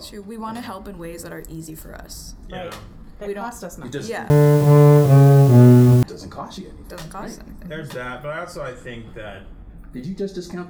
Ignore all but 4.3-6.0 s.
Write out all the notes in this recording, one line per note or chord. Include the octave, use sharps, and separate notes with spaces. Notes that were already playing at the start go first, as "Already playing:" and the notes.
Already playing: D3
D3
C#3
B2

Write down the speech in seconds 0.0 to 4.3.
True. We want to help in ways that are easy for us. Yeah. That We don't- cost us It nothing. doesn't, Yeah.